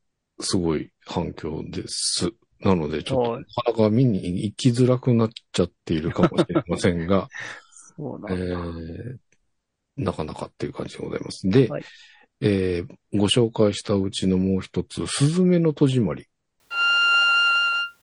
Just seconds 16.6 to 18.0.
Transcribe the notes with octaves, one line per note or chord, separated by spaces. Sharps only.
F6